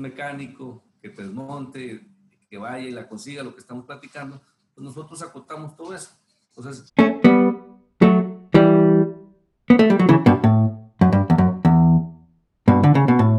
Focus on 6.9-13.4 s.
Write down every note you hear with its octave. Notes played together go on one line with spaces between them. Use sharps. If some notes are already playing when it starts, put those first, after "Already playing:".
A3 C#4
G3 B3
F#3 A3
E3 G3
B3
A3
G3
F#3
C#3 E3
G2 B2
A2
F#2
G2
E2
F#2
E2
G2 B2
D3
C#3
B2
A2